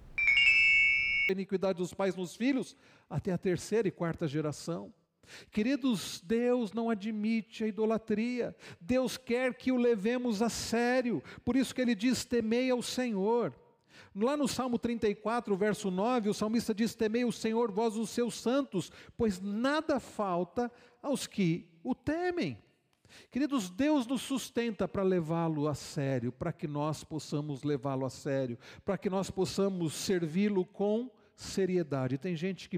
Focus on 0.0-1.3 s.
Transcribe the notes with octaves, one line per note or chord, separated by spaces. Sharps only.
D7
C#7
F7
E7